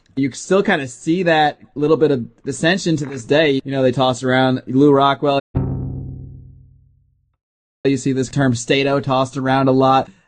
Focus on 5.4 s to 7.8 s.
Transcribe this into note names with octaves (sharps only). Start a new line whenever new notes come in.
F#1 C2 F#2 C3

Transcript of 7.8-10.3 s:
You see this term Stato tossed around a lot